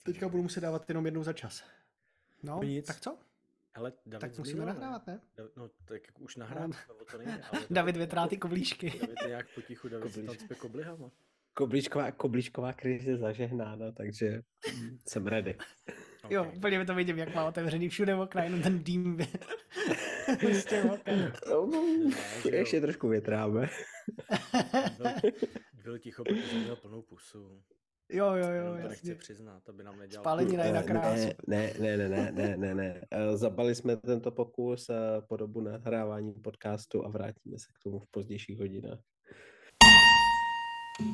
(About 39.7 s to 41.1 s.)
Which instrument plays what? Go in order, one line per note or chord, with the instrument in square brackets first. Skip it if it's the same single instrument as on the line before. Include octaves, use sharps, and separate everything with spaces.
[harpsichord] A#5